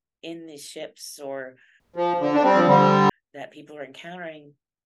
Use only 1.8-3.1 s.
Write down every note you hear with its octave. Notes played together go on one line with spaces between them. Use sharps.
F3
D3
D4
G3 C4
F3
D3 G3